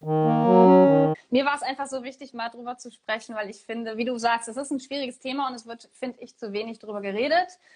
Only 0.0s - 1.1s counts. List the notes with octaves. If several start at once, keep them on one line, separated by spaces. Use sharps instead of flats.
D#3
A#3
F#3
C#4
D#3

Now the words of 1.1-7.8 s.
mir war es einfach so wichtig, mal drüber zu sprechen, weil ich finde, wie du sagst, es ist ein schwieriges Thema und es wird, finde ich, zu wenig drüber geredet,